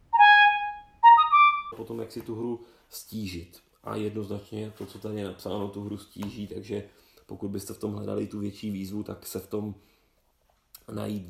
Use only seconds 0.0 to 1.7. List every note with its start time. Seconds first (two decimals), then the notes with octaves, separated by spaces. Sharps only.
0.13 A#5
0.18 G#5
1.03 A#5
1.17 D#6
1.32 D6